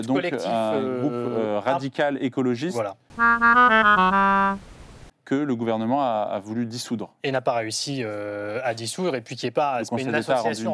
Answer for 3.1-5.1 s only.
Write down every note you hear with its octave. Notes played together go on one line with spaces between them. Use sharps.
A#3
A#3
B3
A3
G#3
F#3
G3